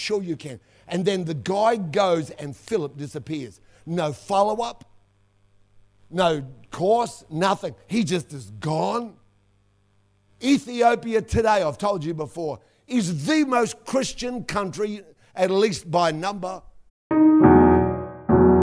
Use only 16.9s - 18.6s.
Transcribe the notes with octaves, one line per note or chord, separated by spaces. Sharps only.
D#4
E2 B2 F#3
E2 B2 F#3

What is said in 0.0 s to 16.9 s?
Sure, you can. And then the guy goes and Philip disappears. No follow up, no course, nothing. He just is gone. Ethiopia today, I've told you before, is the most Christian country, at least by number,